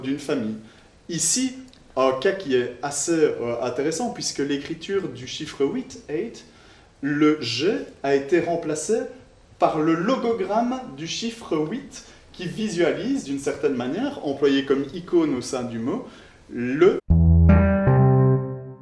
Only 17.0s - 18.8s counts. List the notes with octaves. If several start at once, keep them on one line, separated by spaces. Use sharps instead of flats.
E2
G3
C3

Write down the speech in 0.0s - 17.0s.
d'une famille. Ici, un cas qui est assez euh, intéressant puisque l'écriture du chiffre 8, 8, le G a été remplacé par le logogramme du chiffre 8 qui visualise d'une certaine manière, employé comme icône au sein du mot, le